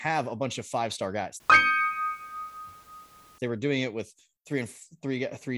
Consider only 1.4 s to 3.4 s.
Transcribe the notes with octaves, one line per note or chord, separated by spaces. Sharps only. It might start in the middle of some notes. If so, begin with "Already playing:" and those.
D#6 G6 C#7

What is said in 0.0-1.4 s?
have a bunch of five star guys.